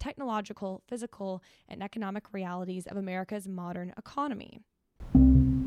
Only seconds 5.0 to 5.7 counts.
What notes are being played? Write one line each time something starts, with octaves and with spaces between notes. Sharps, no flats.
C2 C4
C3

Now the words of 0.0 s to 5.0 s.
technological, physical, and economic realities of America's modern economy?